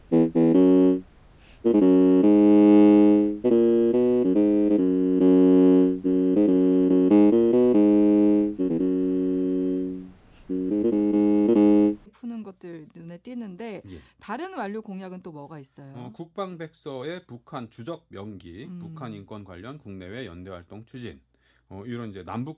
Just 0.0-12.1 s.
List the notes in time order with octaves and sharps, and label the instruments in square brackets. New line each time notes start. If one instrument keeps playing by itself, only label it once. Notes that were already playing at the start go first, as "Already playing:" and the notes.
[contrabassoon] E2
E2
F#2
A#2
G#2
F#2
G#2
B2
A#2
B2
F#2
G#2
G#2
F#2
F#2
F#2
G#2
F#2
F#2
G#2
A#2
B2
G#2
F#2
E2
F#2
F#2
G#2
A#2
G#2
G#2
A#2
G#2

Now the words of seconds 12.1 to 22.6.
푸는 것들 눈에 띄는데 예. 다른 완료 공약은 또 뭐가 있어요? 어, 국방백서의 북한 주적 명기, 음. 북한 인권 관련 국내외 연대 활동 추진, 어, 이런 이제 남북